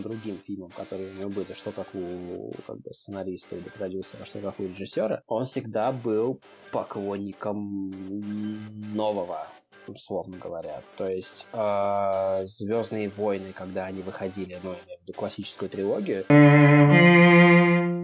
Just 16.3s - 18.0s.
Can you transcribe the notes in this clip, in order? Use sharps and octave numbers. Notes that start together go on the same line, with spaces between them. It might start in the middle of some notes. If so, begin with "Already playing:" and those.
Already playing: D3
F3